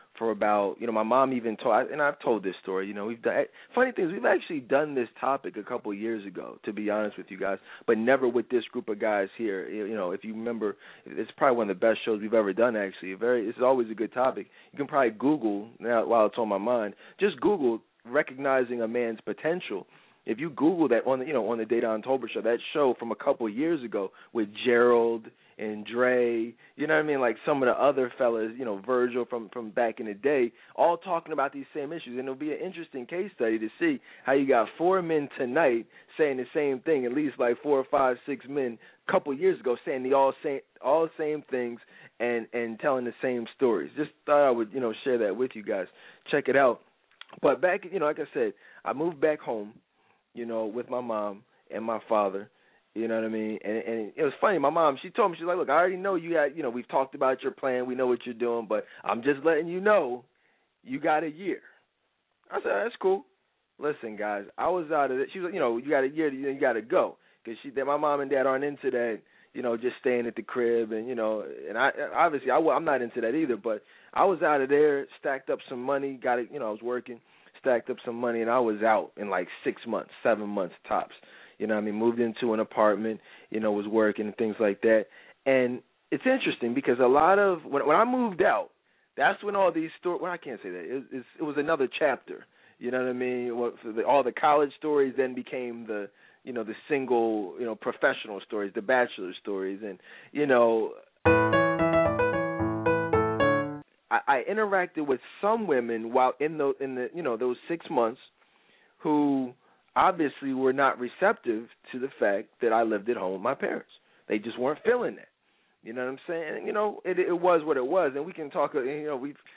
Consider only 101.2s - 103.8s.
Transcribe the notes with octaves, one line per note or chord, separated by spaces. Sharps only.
A2 B4
E3 C#5
E3 E5
E5
A2 D5
B4
E3 C#5
A2
E3 B4
A2 A4
D3 C#5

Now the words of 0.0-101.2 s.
for about you know my mom even told and I've told this story you know we've done funny things we've actually done this topic a couple of years ago to be honest with you guys but never with this group of guys here. You know if you remember it's probably one of the best shows we've ever done actually. Very it's always a good topic. You can probably google now while it's on my mind just google recognizing a man's potential. If you Google that on the you know on the Dedan Tolbert show, that show from a couple of years ago with Gerald and Dre, you know what I mean, like some of the other fellas, you know Virgil from from back in the day, all talking about these same issues, and it'll be an interesting case study to see how you got four men tonight saying the same thing, at least like four or five, six men a couple years ago saying the all same all same things and and telling the same stories. Just thought I would you know share that with you guys. Check it out. But back, you know, like I said, I moved back home you know, with my mom and my father. You know what I mean? And and it was funny. My mom, she told me, she's like, "Look, I already know you got, you know, we've talked about your plan. We know what you're doing, but I'm just letting you know, you got a year." I said, "That's cool." Listen, guys, I was out of it. She was, you know, you got a year, you got to go because she, my mom and dad aren't into that, you know, just staying at the crib and you know, and I obviously I, I'm not into that either. But I was out of there, stacked up some money, got it, you know, I was working stacked up some money, and I was out in like six months, seven months tops. You know, I mean, moved into an apartment, you know, was working and things like that. And it's interesting because a lot of when when I moved out, that's when all these stories. Well, I can't say that. It, it's, it was another chapter. You know what I mean? What, the, all the college stories then became the you know the single you know professional stories, the bachelor stories, and you know